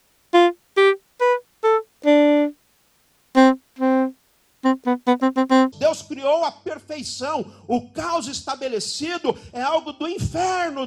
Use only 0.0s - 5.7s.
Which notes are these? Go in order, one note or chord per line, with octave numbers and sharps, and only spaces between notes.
F4
G4
B4
A4
D4
C4
C4
C4
B3
B3
C4
C4
C4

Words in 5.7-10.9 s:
Deus criou a perfeição. O caos estabelecido é algo do inferno,